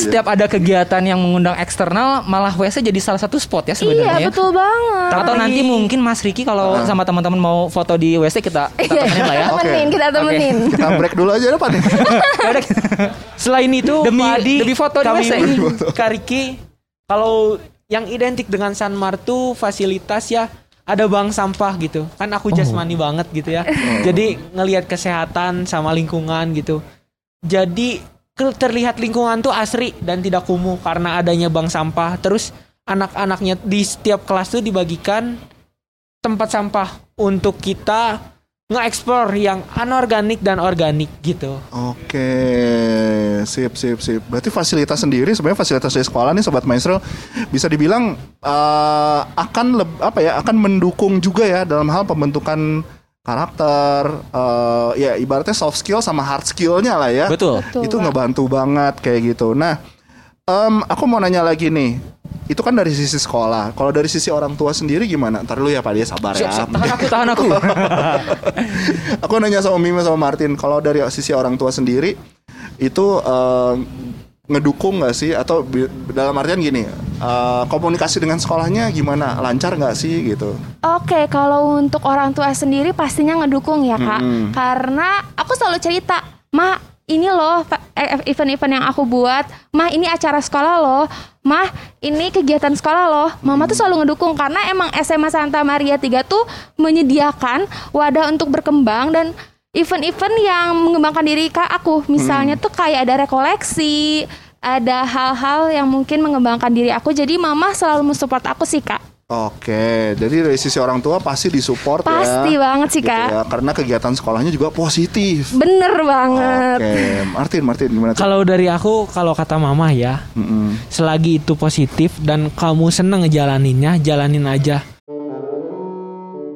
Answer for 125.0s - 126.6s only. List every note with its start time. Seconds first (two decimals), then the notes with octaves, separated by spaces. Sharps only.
125.08 D3
125.19 D3
125.29 C3
125.40 C#3
125.50 D3
125.60 E3
125.71 F#3
126.34 D3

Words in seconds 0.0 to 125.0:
setiap ada kegiatan yang mengundang eksternal, malah WC jadi salah satu spot ya sebenarnya. iya, betul banget. Atau nanti mungkin Mas Riki kalau Ah. sama teman-teman mau foto di WC kita kita Iya, temenin lah ya. Oke. temenin, kita temenin. Kita break dulu aja depan nih. Yaudah. Selain itu, Demi- Pak Adi, demi foto di kami WC. ini, Kak Riki, kalau yang identik dengan Sanmar tuh fasilitas ya ada bank sampah gitu. Kan aku jasmani banget gitu ya. Jadi ngelihat kesehatan sama lingkungan gitu. Jadi terlihat lingkungan tuh asri dan tidak kumuh karena adanya bank sampah. Terus anak-anaknya di setiap kelas tuh dibagikan tempat sampah untuk kita nge-explore yang anorganik dan organik gitu. Oke, sip, sip, sip. Berarti fasilitas sendiri sebenarnya fasilitas dari sekolah nih, sobat maestro, bisa dibilang eh, akan apa ya, akan mendukung juga ya dalam hal pembentukan karakter, eh, ya ibaratnya soft skill sama hard skillnya lah ya. Betul. Betul, Itu ngebantu banget kayak gitu. Nah, em, aku mau nanya lagi nih, itu kan dari sisi sekolah. Kalau dari sisi orang tua sendiri gimana? Ntar dulu ya Pak dia sabar Siap, ya. siap. Tahan aku, tahan aku. aku nanya sama Mima sama Martin, kalau dari sisi orang tua sendiri itu eh, ngedukung nggak sih? Atau dalam artian gini eh, komunikasi dengan sekolahnya gimana? Lancar nggak sih gitu? Oke, kalau untuk orang tua sendiri pastinya ngedukung ya kak, Mm-mm. karena aku selalu cerita, ma ini loh eh, event-event yang aku buat, mah ini acara sekolah loh, mah ini kegiatan sekolah loh, mama tuh selalu ngedukung karena emang SMA Santa Maria 3 tuh menyediakan wadah untuk berkembang dan event-event yang mengembangkan diri kak aku, misalnya tuh kayak ada rekoleksi, ada hal-hal yang mungkin mengembangkan diri aku, jadi mama selalu mensupport aku sih kak. Oke, jadi dari sisi orang tua pasti disupport ya. Pasti banget sih, Gitu Kak. ya, karena kegiatan sekolahnya juga positif. Bener banget. Oke, Martin, Martin gimana tuh? Kalau dari aku, kalau kata mama ya, Mm-mm. selagi itu positif dan kamu seneng ngejalaninnya, jalanin aja.